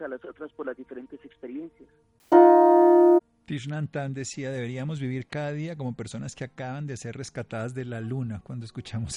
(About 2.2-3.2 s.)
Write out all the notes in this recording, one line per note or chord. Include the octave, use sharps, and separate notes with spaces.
D#4 F4 F#5